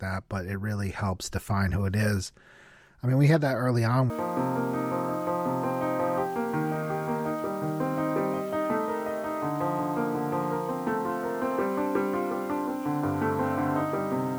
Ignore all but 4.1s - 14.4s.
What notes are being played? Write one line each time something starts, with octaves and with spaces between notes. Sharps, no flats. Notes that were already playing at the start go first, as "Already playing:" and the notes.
Already playing: A#3 D#4
F3
C3
A#3
D#4
F3
D#4
F3
C3
C4
D#4
F3
G4
A#3
D#3
D#4
G4
A#3
D#4
G3
D#3
C4
D#4
G3
D#5
D#4
A3
A#4
D#5
D#4
D3
F3
D3
A#3
D3
F3
A#4
C4
A3
F4
A#4
C4
G3
D4
G3
F4
G3
D4
C4
D3
G2
A3
C4
D3
D#4
G3
C3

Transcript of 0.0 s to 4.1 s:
that, but it really helps define who it is. I mean, we had that early on